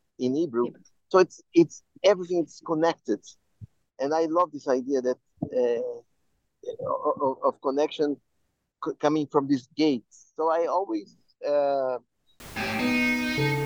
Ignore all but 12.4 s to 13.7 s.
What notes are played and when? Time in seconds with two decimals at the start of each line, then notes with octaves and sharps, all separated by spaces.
12.57 A2 G4
12.79 B3 D#4
13.37 C#3 A4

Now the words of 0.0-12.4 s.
in Hebrew. So it's it's everything is connected, and I love this idea that uh, of, of, connection coming from this gate. So I always uh,